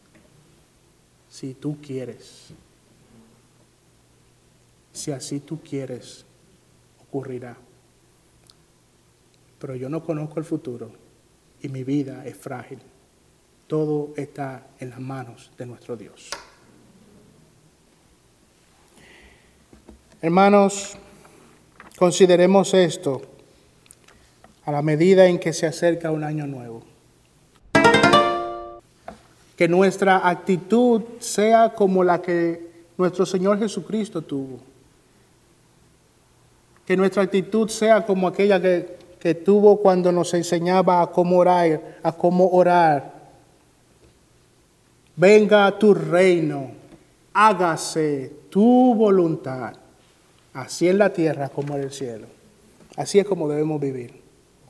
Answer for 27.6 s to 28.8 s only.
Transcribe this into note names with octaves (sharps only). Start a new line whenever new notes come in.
E4
A#4
C5
F4
D5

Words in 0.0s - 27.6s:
Si tú quieres si así tú quieres, ocurrirá. Pero yo no conozco el futuro y mi vida es frágil. Todo está en las manos de nuestro Dios. Hermanos, consideremos esto a la medida en que se acerca un año nuevo.